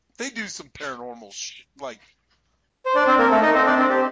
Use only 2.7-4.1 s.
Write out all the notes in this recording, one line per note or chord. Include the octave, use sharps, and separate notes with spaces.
C5
D4 D5
C4 C5
A#3 A#4
A3 A4
D#4 D#5
C4 C5
D4 D5
C4 C5
G4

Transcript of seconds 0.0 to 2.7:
They do some paranormal shit. like